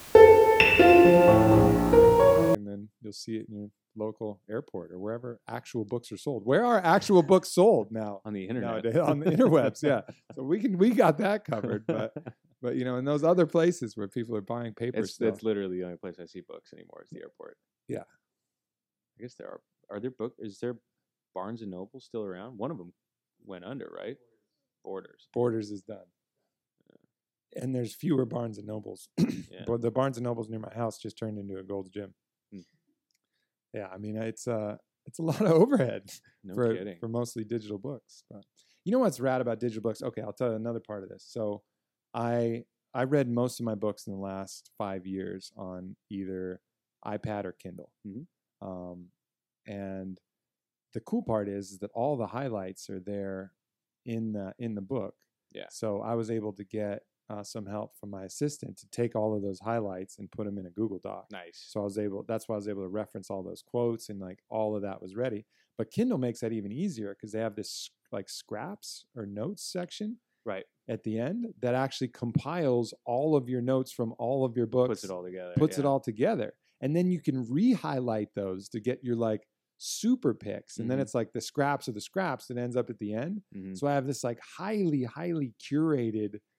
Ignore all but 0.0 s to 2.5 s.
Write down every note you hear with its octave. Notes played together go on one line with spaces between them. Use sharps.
A4
E7
F4
F3
A2
A#1
A#4
C#5
E3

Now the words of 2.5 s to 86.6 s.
And then you'll see it in your local airport or wherever actual books are sold. Where are actual books sold now? on the internet. Nowadays, on the interwebs, yeah. So we can we got that covered, but but you know, in those other places where people are buying papers, it's, that's literally the only place I see books anymore is the airport. Yeah. I guess there are. Are there book? Is there Barnes and Noble still around? One of them went under, right? Borders. Borders is done. And there's fewer Barnes and Nobles. Yeah. But the Barnes and Nobles near my house just turned into a Gold's Gym. Hmm. Yeah, I mean it's uh it's a lot of overhead No for kidding. for mostly digital books. But you know what's rad about digital books? Okay, I'll tell you another part of this. So I I read most of my books in the last five years on either iPad or Kindle. Mhm. Um, and the cool part is, is that all the highlights are there in the in the book. Yeah. So I was able to get uh, some help from my assistant to take all of those highlights and put them in a Google Doc. nice. So I was able. That's why I was able to reference all those quotes and like all of that was ready. But Kindle makes that even easier because they have this like scraps or notes section Right. at the end that actually compiles all of your notes from all of your books, Puts it all together. puts it all together, and then you can re-highlight those to get your like super picks, and then Mhm. it's like the scraps of the scraps that ends up at the end. Mhm. So I have this like highly, highly curated,